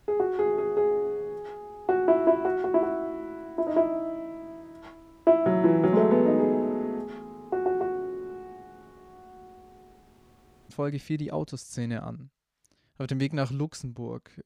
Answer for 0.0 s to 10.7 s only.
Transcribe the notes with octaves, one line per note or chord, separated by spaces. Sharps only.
G#4
F#4
G#4
G#4
G#4
F#4
E4
E4
F#4
F#4
E4
F#4
E4
D#4
E4
E4
F#3
E3
F#3
G#3
A3
B3
D#4
G#4
F#4
F#4
F#4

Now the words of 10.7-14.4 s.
Folge 4 die Autoszene an. Auf dem Weg nach Luxemburg,